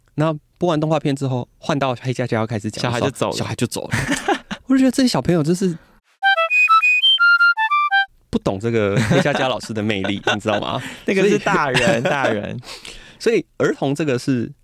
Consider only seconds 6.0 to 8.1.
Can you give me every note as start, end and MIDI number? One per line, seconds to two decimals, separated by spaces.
6.23 6.34 79
6.36 6.48 76
6.50 6.68 99
6.69 6.81 88
6.82 6.99 99
7.02 7.18 103
7.19 7.36 89
7.39 7.51 89
7.57 7.69 81
7.70 7.87 86
7.91 8.01 79